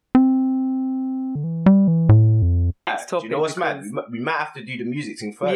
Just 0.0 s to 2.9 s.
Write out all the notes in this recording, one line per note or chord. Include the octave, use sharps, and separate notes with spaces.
C4
D3
E3
G3
E3
A2
F2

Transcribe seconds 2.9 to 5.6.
next Do topic. you know what's mad? We, mi- we might have to do the music thing first.